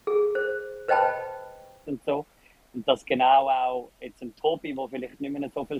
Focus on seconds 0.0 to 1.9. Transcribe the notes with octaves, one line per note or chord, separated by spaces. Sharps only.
G#4
C5
B4 C5 D#5 G5 A5 B5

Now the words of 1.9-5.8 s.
und so. Und dass genau auch jetzt ein Tobi, der vielleicht nicht mehr so viel